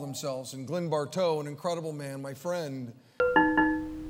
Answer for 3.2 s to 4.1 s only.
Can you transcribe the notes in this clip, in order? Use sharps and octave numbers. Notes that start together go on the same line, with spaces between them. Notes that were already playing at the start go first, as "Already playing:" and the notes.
Already playing: B4
D#4
D#4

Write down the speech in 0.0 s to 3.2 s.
themselves, and Glenn Bartow, an incredible man, my friend.